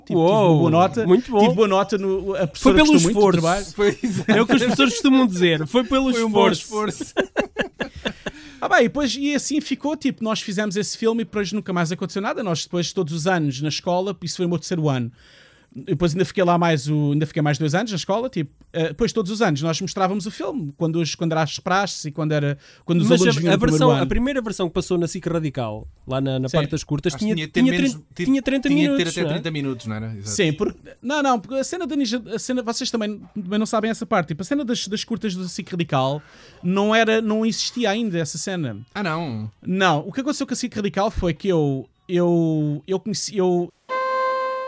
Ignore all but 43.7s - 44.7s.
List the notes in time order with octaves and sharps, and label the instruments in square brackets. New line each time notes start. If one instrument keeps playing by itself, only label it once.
[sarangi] C5